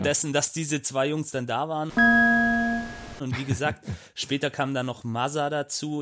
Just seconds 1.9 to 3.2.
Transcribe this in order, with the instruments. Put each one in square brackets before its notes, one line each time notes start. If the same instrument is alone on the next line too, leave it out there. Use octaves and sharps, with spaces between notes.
[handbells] A#3 G#6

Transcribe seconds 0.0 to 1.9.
dessen, dass diese zwei Jungs dann da waren.